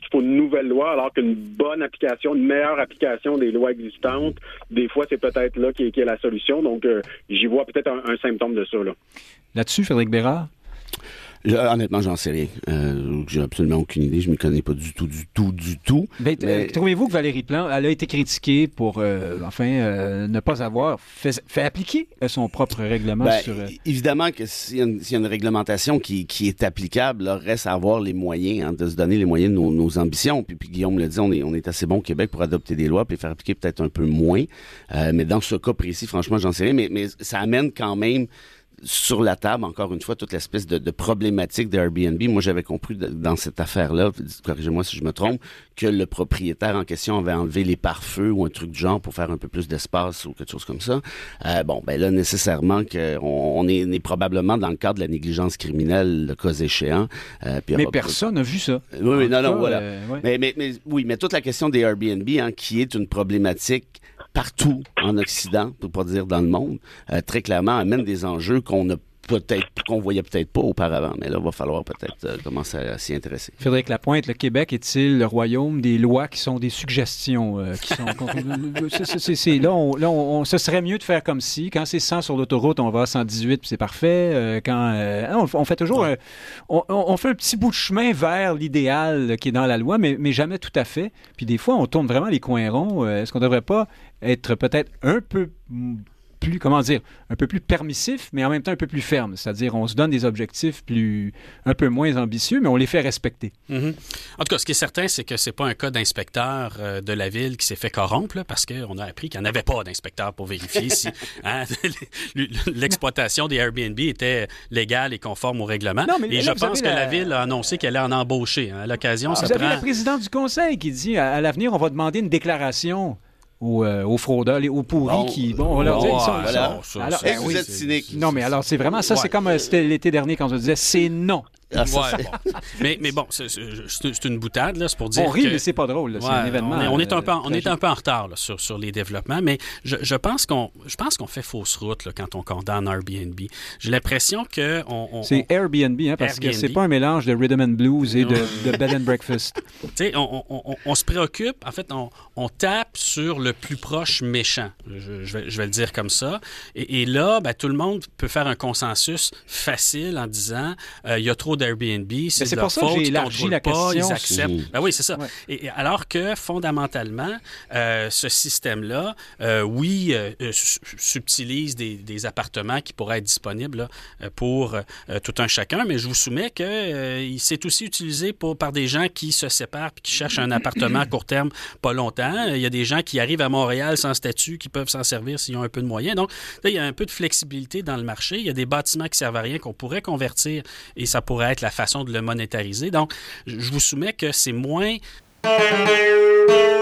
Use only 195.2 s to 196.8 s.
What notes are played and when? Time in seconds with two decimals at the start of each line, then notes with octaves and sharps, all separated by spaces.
195.44 A3
195.58 G#3
195.71 G3
195.85 G#3
196.48 A3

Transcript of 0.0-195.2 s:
qu'il faut une nouvelle loi, alors qu'une bonne application, une meilleure application des lois existantes, des fois, c'est peut-être là qui est, la solution. Donc, euh, j'y vois peut-être un, symptôme de ça. Là. Là-dessus, Frédéric Bérard? Honnêtement, j'en sais rien. Euh, j'ai absolument aucune idée. Je ne m'y connais pas du tout, du tout, du tout. Ben, mais... Trouvez-vous que Valérie Plante, elle a été critiquée pour, euh, enfin, euh, ne pas avoir fait, fait appliquer son propre règlement ben, sur... Évidemment que s'il y, y, a une réglementation qui, qui est applicable, là, reste à avoir les moyens hein, de se donner les moyens de nos, nos ambitions. Puis, puis, Guillaume le dit, on est, on est assez bon au Québec pour adopter des lois puis faire appliquer peut-être un peu moins. mais dans ce cas précis, franchement, j'en sais rien. Mais, mais ça amène quand même sur la table, encore une fois, toute l'espèce de, de problématique d'Airbnb. Moi, j'avais compris dans cette affaire-là, corrigez-moi si je me trompe, que le propriétaire en question avait enlevé les pare-feux ou un truc du genre pour faire un peu plus d'espace ou quelque chose comme ça. Euh, bon, ben là, nécessairement, que on, est, est, probablement dans le cadre de la négligence criminelle, le cas échéant. Euh, puis mais personne n'a vu ça. Oui, oui, non, non, voilà. Euh, ouais. mais, mais, mais, oui, mais toute la question des Airbnb, hein, qui est une problématique partout en Occident, pour pas dire dans le monde, euh, très clairement amène des enjeux qu'on ne peut-être qu'on voyait peut-être pas auparavant, mais là, il va falloir peut-être euh, commencer à, s'y intéresser. Frédéric Lapointe, le Québec est-il le royaume des lois qui sont des suggestions? Euh, qui sont, c'est, là, on, là on, ce serait mieux de faire comme si, quand c'est 100 sur l'autoroute, on va à 118, puis c'est parfait. Euh, quand on, fait toujours, on, on, fait un petit bout de chemin vers l'idéal qui est dans la loi, mais, mais jamais tout à fait. Puis des fois, on tourne vraiment les coins ronds. Est-ce qu'on devrait pas être peut-être un peu plus, comment dire, un peu plus permissif, mais en même temps un peu plus ferme. C'est-à-dire, on se donne des objectifs plus, un peu moins ambitieux, mais on les fait respecter. Mm-hmm. En tout cas, ce qui est certain, c'est que c'est pas un cas d'inspecteur euh, de la ville qui s'est fait corrompre, parce qu'on a appris qu'il n'y en avait pas d'inspecteur pour vérifier si hein, l'exploitation des Airbnb était légale et conforme au règlement. et je pense que la... ville a annoncé qu'elle allait en embaucher. Hein. À l'occasion, ah, ça vous avez le président du conseil qui dit à l'avenir, on va demander une déclaration aux, euh, aux fraudeurs, aux pourris qui. Bon, on leur dit. Ils sont, voilà. ça, alors, vous êtes cynique. Non, mais alors, c'est vraiment ça. Ouais. C'est comme euh, c'était l'été dernier quand on disait c'est non. Ah, ouais. mais, mais bon, c'est une boutade, là, c'est pour dire. On rit, que, mais c'est pas drôle, c'est un événement. On est, on est, un, peu, on est un peu en retard là, sur, sur les développements, mais je, je pense qu'on fait fausse route là, quand on condamne Airbnb. J'ai l'impression que. On, on c'est Airbnb, hein, parce Airbnb. que c'est pas un mélange de rhythm and blues et de, de bed and breakfast. on, on, on, se préoccupe, en fait, on, on tape sur le plus proche méchant. Je, je, vais, je vais le dire comme ça. Et, et là, ben, tout le monde peut faire un consensus facile en disant euh, il y a trop d'Airbnb, c'est pour ça que j'ai élargi la pas, question. Ils acceptent. Ben oui, c'est ça. Ouais. Et, alors que fondamentalement, euh, ce système-là, euh, oui, euh, subtilise des, des, appartements qui pourraient être disponibles là, pour tout un chacun, mais je vous soumets que euh, c'est aussi utilisé pour, par des gens qui se séparent et qui cherchent un appartement à court terme pas longtemps. Il y a des gens qui arrivent à Montréal sans statut, qui peuvent s'en servir s'ils ont un peu de moyens. Donc, là, il y a un peu de flexibilité dans le marché. Il y a des bâtiments qui servent à rien qu'on pourrait convertir et ça pourrait être la façon de le monétariser. Donc, je vous soumets que c'est moins